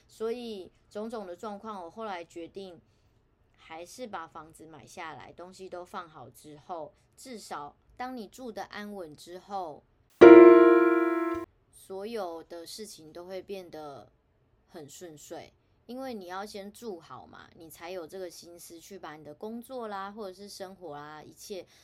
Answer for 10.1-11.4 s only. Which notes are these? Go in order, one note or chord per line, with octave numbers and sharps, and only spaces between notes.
E4 F4 A#4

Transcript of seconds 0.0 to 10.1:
所以种种的状况，我后来决定还是把房子买下来，东西都放好之后，至少当你住的安稳之后，